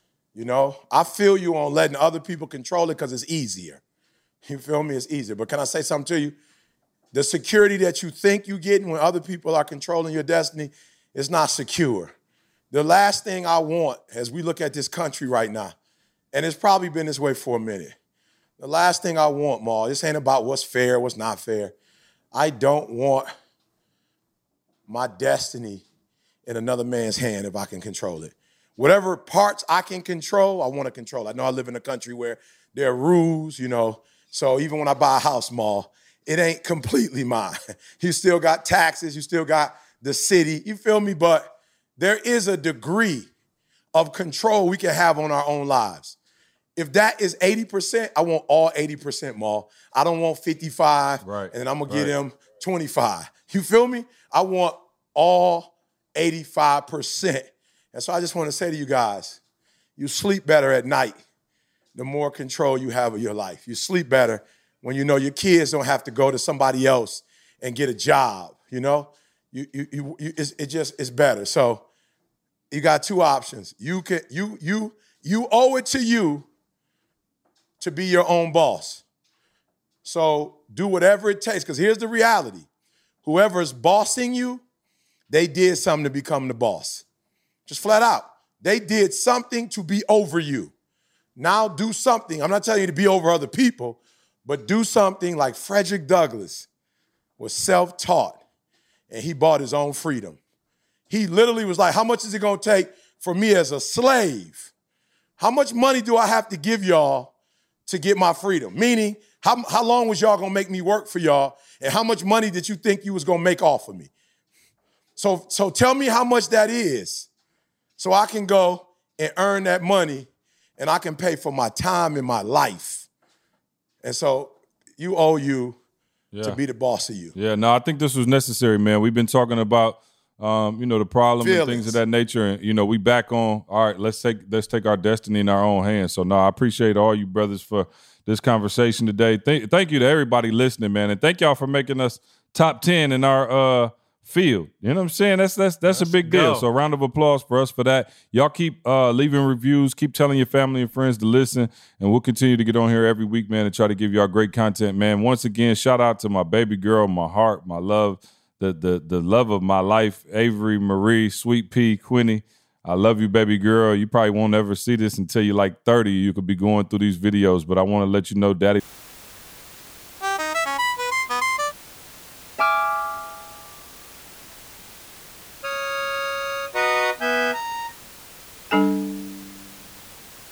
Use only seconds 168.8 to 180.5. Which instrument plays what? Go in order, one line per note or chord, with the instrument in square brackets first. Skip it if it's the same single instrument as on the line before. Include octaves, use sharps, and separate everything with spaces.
[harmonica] G4
D#4
E5
C#4
B5
B4
C6
B3
C6
D5
[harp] E5 G#5 D6 F6
[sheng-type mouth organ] C#5 D#6 F6
F#4 B4 D#5 A#5 C#6 D#6
B3 E5 G#5 G6
A#5
[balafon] G3 D4 A4 G#5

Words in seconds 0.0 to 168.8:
You know, I feel you on letting other people control it because it's easier. You feel me? It's easier. But can I say something to you? The security that you think you're getting when other people are controlling your destiny is not secure. The last thing I want as we look at this country right now, and it's probably been this way for a minute. The last thing I want, Ma, this ain't about what's fair, what's not fair. I don't want my destiny in another man's hand if I can control it. Whatever parts I can control, I want to control. I know I live in a country where there are rules, you know. So even when I buy a house, Maul, it ain't completely mine. You still got taxes, you still got the city. You feel me? But there is a degree of control we can have on our own lives. If that is 80%, I want all 80% Maul. I don't want 55 Right, and then I'm gonna right. get them 25. You feel me? I want all 85%. And so I just want to say to you guys, you sleep better at night the more control you have of your life. You sleep better when you know your kids don't have to go to somebody else and get a job, you know? You, you, you, you it just is better. So you got two options. You can you you you owe it to you to be your own boss. So do whatever it takes. Because here's the reality: whoever's bossing you, they did something to become the boss. Just flat out, they did something to be over you. Now do something. I'm not telling you to be over other people, but do something like Frederick Douglass was self-taught, and he bought his own freedom. He literally was like, How much is it gonna take for me as a slave? How much money do I have to give y'all to get my freedom? Meaning, how, how long was y'all gonna make me work for y'all? And how much money did you think you was gonna make off of me? So, so tell me how much that is so I can go and earn that money and I can pay for my time and my life. And so you owe you Yeah. to be the boss of you. Yeah, no, I think this was necessary, man. We've been talking about um, you know, the problem and things of that nature. And, you know, we back on, all right, let's take let's take our destiny in our own hands. So no, I appreciate all you brothers for this conversation today. Thank thank you to everybody listening, man. And thank y'all for making us top 10 in our uh field. You know what I'm saying? That's that's that's a big deal. go. So a round of applause for us for that. Y'all keep uh leaving reviews, keep telling your family and friends to listen, and we'll continue to get on here every week, man, and try to give y'all great content, man. Once again, shout out to my baby girl, my heart, my love, the the the love of my life, Avery Marie, Sweet Pea, Quinny. I love you, baby girl. You probably won't ever see this until you're like 30. You could be going through these videos, but I want to let you know daddy